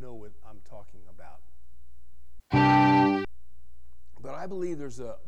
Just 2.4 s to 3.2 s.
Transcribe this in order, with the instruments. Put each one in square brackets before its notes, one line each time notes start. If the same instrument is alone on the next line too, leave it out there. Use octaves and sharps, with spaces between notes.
[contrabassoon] G2 [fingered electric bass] C3 G3 [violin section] G4 [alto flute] A5